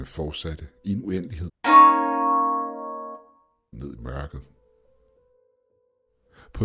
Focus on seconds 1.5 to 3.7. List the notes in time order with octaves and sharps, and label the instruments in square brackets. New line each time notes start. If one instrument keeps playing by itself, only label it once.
[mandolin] A#3 C#4 D#4 C#5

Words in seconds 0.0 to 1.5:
fortsatte i en uendelighed